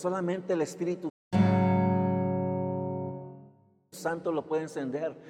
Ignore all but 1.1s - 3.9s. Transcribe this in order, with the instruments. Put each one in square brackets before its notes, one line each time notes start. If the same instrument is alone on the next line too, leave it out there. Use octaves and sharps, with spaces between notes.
[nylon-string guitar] G#2 C#3 F#3